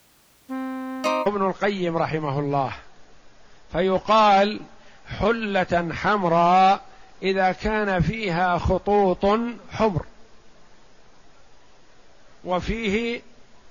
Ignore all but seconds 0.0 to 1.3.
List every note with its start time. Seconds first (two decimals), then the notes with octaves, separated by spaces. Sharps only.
0.49 C4
1.04 D#4 C5 D6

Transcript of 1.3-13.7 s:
ابن القيم رحمه الله فيقال حلة حمراء إذا كان فيها خطوط حمر وفيه